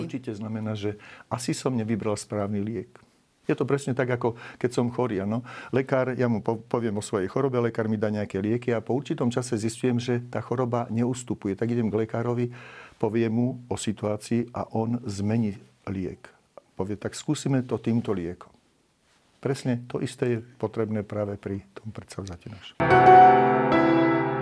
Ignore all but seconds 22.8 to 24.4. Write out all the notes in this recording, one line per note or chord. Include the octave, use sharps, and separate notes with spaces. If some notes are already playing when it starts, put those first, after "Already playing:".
Already playing: D2 C3 E3
F#4 F#5
F#4 F#5
E4 E5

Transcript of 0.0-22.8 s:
Určite, určite znamená, že asi som nevybral správny liek. Je to presne tak, ako keď som chorý. Ano? Lekár, ja mu poviem o svojej chorobe, lekár mi dá nejaké lieky a po určitom čase zistujem, že tá choroba neustupuje. Tak idem k lekárovi, poviem mu o situácii a on zmení liek. Povie, tak skúsime to týmto liekom. Presne to isté je potrebné práve pri tom predsavzati našom.